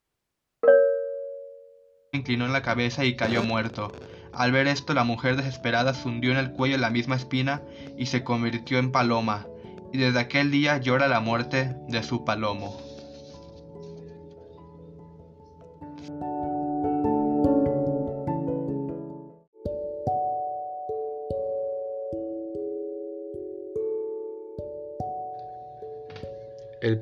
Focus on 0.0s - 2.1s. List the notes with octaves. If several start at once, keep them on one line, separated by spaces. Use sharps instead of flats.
A#4 C#5